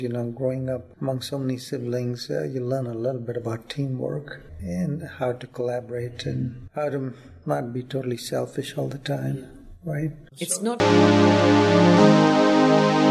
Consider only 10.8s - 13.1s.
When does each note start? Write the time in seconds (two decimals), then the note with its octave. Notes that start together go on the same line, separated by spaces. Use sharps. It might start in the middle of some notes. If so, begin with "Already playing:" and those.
Already playing: G#2 F3 G#3 D4
11.97 D#3 G#3 C4 D#4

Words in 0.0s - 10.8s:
you know, growing up among so many siblings, uh, you learn a little bit about teamwork and how to collaborate and how to not be totally selfish all the time right? It's so. not